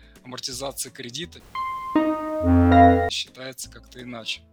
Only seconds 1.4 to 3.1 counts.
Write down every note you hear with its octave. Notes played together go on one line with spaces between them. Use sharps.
C6
D#4
F2
B4 F5 A#6